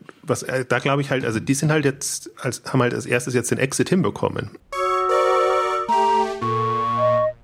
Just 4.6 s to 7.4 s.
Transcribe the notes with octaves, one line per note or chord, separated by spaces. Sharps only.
F#4 C#5 C#6 D#6 E6
A#4 C5 D5 C#6
A3 G4 A#5
A#2 A4 A#4 C#6
D#5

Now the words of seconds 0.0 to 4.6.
was äh, da glaube ich halt, also die sind halt jetzt, als, haben halt als erstes jetzt den Exit hinbekommen.